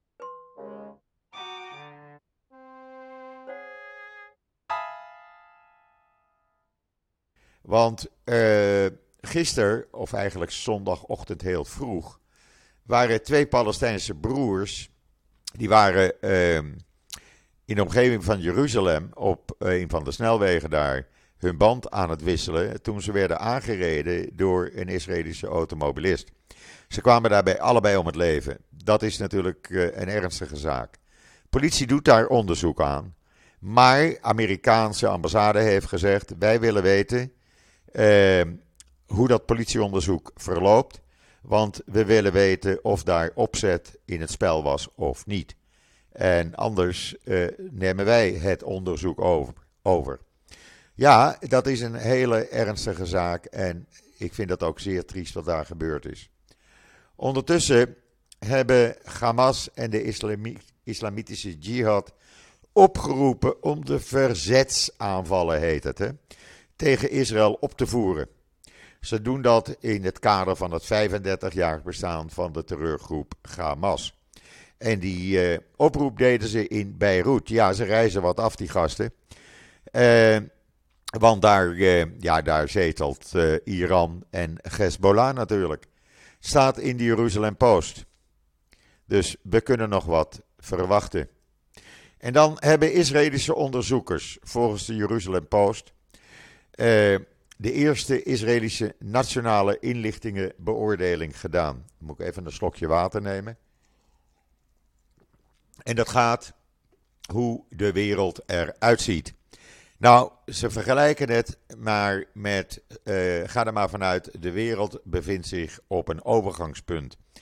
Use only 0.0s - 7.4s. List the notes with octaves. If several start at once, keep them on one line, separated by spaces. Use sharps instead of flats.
B4 C6
D#2 C#3 G#3
F#4 F#5 G5 A#5 D6 D#6
D3
C4 C5
G#4 C5 C#5 F#5
E5 F5 G#5 A5 B5 D#6